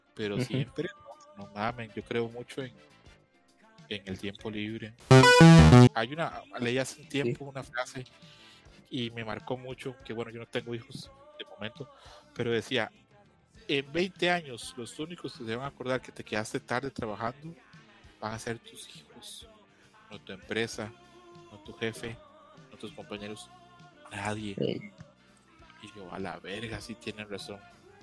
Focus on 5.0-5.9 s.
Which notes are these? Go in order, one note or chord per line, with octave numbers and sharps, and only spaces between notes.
C3
B4
E3
D#2
B2